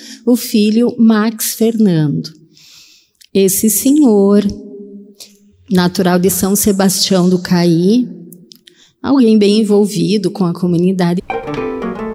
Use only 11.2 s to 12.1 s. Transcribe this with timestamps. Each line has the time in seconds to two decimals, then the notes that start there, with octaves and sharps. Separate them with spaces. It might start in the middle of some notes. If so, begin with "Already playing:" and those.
11.30 A#4 C5 G5
11.43 C2 D3
11.57 C4 F4 G4 A4 B4
11.82 F#3 G#3 A#3
11.95 G#3 A3